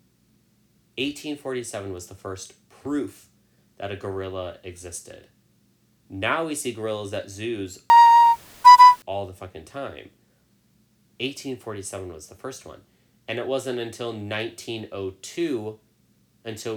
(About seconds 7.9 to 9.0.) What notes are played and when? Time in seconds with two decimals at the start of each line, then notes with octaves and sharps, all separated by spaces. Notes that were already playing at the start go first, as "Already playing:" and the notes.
Already playing: A#5
8.65 B5
8.79 B5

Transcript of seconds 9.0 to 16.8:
all the fucking time. 1847 was the first one. And it wasn't until 1902 until